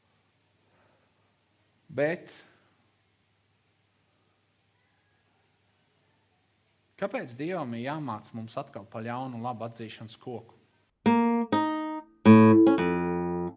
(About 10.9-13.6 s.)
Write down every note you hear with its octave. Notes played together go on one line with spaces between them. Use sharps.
A#3
D#4
A2
C#4
F2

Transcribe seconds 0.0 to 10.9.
Bet kāpēc Dievam ir jāmāca mums atkal par ļaunu un labu atzīšanas koku?